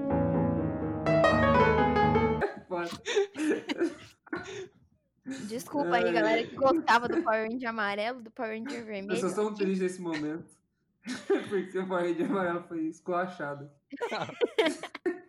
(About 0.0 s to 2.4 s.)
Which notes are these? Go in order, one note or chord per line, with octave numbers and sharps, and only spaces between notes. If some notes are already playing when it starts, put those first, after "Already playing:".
Already playing: D#3 C#4
E2
E2
D#3
D#3
D#3 E5
D#5
D#2
C#5
G#3 B4
A4
B3 G#4
G#4
D#2
A4